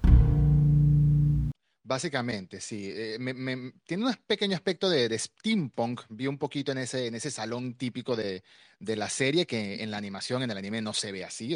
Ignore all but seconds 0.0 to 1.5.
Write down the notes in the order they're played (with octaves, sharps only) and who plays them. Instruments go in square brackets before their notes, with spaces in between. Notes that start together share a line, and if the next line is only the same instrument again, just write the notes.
[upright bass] A#1 D3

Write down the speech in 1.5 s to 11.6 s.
Básicamente, sí. Eh, tiene un pequeño aspecto de, steampunk. Vi un poquito en ese, en ese salón típico de, la serie que en la animación, en el anime no se ve así.